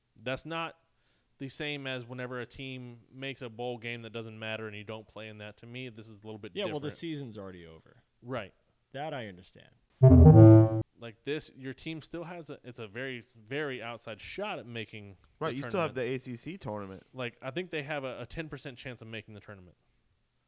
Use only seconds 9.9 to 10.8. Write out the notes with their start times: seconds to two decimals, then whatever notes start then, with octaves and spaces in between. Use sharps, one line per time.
10.02 C3
10.10 F2
10.17 E2
10.25 D#3
10.32 A2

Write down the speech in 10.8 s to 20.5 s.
Like this, your team still has a. It's a very, very outside shot at making. Right. the You still have the ACC tournament. Like I think they have a ten percent chance of making the tournament.